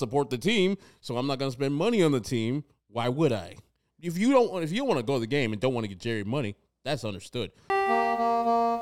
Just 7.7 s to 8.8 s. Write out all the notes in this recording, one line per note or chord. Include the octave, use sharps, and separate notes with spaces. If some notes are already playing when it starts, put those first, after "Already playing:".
Already playing: G4
A#3
A#3
A#3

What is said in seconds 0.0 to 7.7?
support the team, so I'm not gonna spend money on the team. Why would I?" If you don't, if you don't want to go to the game and don't want to get Jerry money, that's understood.